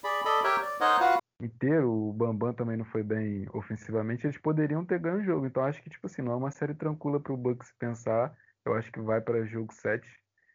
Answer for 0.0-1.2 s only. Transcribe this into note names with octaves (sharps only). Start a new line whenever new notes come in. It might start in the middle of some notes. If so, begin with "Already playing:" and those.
G#4 D5 B5
A4 D5 D#5 B5
G4 A#4 C#5 E5 G5
D5
D#4 A#4 C5 C#5 D#5 F#5
F4 F#4 B4 F5 F#5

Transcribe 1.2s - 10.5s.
inteiro, o Bambam também não foi bem ofensivamente, eles poderiam ter ganho o jogo. Então acho que tipo assim, não é uma série tranquila para o Bucks pensar. Eu acho que vai para jogo 7